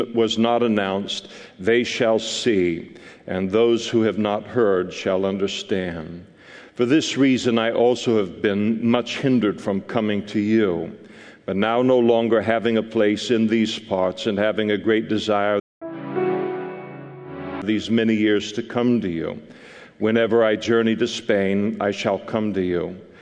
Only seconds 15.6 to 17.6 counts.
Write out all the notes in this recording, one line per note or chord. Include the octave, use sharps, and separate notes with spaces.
C#3 E3 G3 E4
F#4
E2 D3 G3 C#4 E4